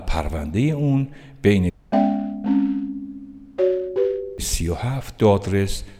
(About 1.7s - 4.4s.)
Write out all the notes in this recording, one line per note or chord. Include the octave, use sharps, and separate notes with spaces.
G#3 B3 C#4 D5 E5 G5
G#3 C4 C#4
F#4 C#5 D5
G4 B4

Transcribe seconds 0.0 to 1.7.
پرونده اون بین